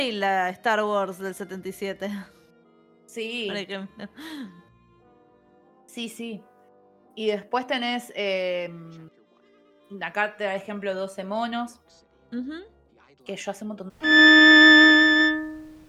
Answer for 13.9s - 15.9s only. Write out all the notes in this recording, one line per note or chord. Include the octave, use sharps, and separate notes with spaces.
D#4 A6